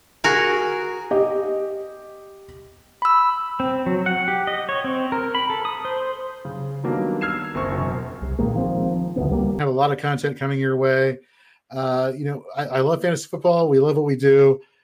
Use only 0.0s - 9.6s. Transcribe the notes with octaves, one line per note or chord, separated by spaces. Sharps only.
F#4 G#4 A#4 G#5
G4 D#5
B5 E6
C4
F#3
F#5
G4
D#5
C#5
C4
A#4
B5
A4
D#6
C5
C#3
D#3 F#3 G3 A#3 B3 D4
E6 F6 G#6 C7 E7
F#1 C4 C#6
E1 F#2
C2
A#2 D#3 G#3 A#3
D#3 F3 C4
D2 D#3 B3
C#2 G3 A#3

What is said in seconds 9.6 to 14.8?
have a lot of content coming your way. Uh, you know, I, I love fantasy football. We love what we do.